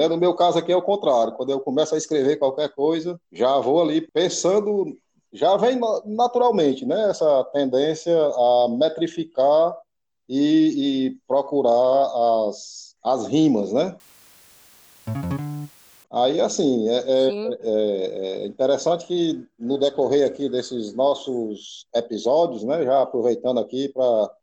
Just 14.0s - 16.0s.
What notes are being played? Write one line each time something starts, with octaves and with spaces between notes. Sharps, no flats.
A2
C#3
F2
C#3
D3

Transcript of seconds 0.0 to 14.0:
Né? No meu caso aqui é o contrário. Quando eu começo a escrever qualquer coisa, já vou ali pensando já vem naturalmente, né, essa tendência a metrificar e, e procurar as, as rimas, né?